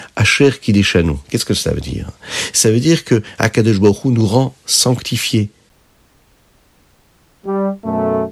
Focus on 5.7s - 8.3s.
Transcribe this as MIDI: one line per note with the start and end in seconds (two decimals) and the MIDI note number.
7.46 7.69 55
7.85 8.24 42
7.85 8.24 47
7.85 8.24 57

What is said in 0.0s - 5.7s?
Asher Kideshanu, qu'est-ce que ça veut dire? Ça veut dire que Akadosh Baruch nous rend sanctifiés,